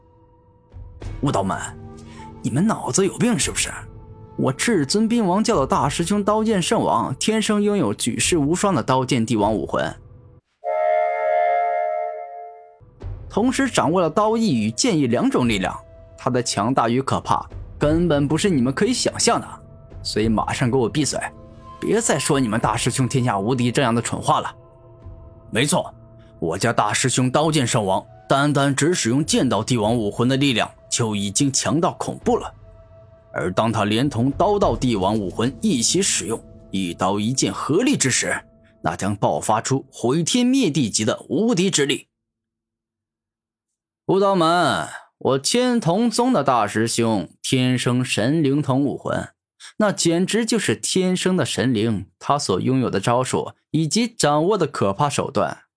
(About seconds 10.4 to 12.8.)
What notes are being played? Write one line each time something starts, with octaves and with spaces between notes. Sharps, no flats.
A4 C#5 D#5 F5